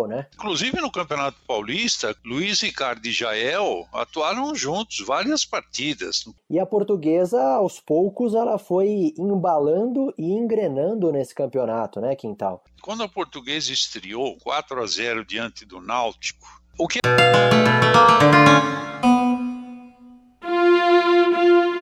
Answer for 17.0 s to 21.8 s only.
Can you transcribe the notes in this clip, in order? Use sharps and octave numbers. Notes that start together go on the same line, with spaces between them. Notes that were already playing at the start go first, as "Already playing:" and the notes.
B2
F5
G#3
A3
B2
A3
A#3
A3
D3
F4
C#4
B3
F4
F4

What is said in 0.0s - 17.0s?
né? Inclusive no Campeonato Paulista, Luiz Ricardo e Jael atuaram juntos várias partidas. E a portuguesa, aos poucos, ela foi embalando e engrenando nesse campeonato, né, Quintal? Quando a portuguesa estreou 4 a 0 diante do Náutico, o que